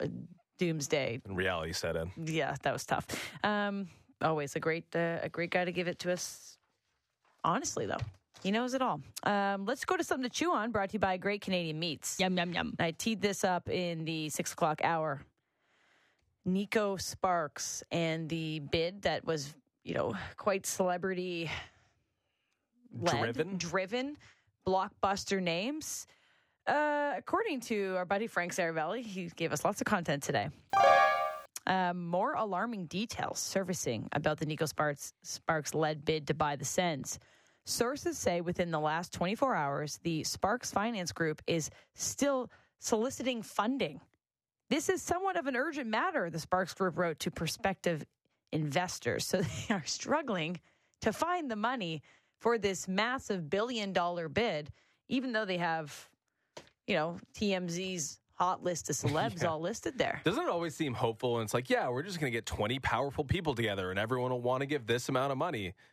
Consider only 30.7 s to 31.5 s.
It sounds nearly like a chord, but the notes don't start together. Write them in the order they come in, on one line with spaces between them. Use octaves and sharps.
G5 D6 F5 C#5 D#5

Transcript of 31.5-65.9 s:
Um, more alarming details surfacing about the Neko Sparks Sparks led bid to buy the Sens. Sources say within the last 24 hours, the Sparks Finance Group is still soliciting funding. This is somewhat of an urgent matter, the Sparks Group wrote to prospective investors. So they are struggling to find the money for this massive billion dollar bid, even though they have, you know, TMZ's hot list of celebs all listed there. Doesn't it always seem hopeful? And it's like, yeah, we're just going to get 20 powerful people together and everyone will want to give this amount of money.